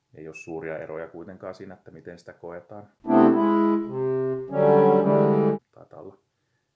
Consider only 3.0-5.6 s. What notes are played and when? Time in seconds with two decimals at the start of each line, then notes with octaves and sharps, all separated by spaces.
3.07 C3 A3 B3 C4 D4 E4
3.35 G#3 E4
3.86 C3
4.50 D3 F#3 G3 C#4
5.01 D3 E3 G3 G#3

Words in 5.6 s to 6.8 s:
Taitaa olla